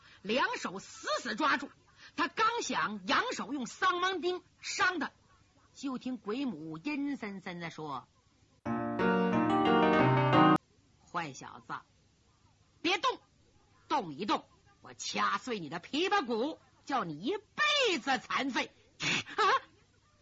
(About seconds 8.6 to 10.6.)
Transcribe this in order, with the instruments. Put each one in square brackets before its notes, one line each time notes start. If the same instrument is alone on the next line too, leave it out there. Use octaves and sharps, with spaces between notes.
[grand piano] A#2 [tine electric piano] D4
[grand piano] F#3 A#3
[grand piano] A#2 [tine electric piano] D#4
[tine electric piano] G4
[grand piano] F#3 A#3 [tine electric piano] F#4
[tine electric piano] D#4
D#4
[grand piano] C3 [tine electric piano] D4
[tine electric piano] D4
[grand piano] D#3 F#3 C4 D#4 [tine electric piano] F#4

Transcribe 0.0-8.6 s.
两手死死抓住。他刚想扬手用丧门钉伤他。就听鬼母阴森森的说